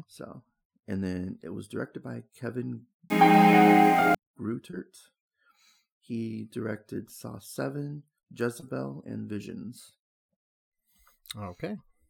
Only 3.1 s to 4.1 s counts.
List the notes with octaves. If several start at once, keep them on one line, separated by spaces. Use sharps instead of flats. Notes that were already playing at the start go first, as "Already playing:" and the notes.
Already playing: F3 G#3 C4 D#4 G#4 G#5
G5
F#5
F5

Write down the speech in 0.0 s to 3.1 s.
So, and then it was directed by Kevin